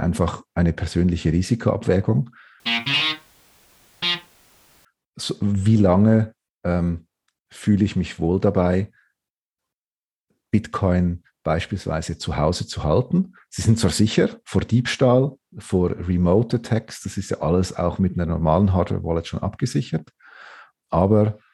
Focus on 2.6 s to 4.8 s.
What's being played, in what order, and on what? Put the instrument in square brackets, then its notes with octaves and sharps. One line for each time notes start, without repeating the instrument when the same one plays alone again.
[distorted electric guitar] A#2
C#3
D3
D#3
F3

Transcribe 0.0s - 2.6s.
einfach eine persönliche Risikoabwägung.